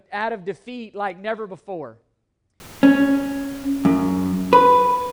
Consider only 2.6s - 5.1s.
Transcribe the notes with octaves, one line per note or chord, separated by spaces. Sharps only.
C#4
F#2
B4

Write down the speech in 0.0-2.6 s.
out of defeat like never before.